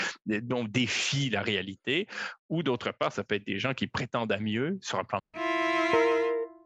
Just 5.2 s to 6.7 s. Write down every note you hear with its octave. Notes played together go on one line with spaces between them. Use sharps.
E4 F4
A#4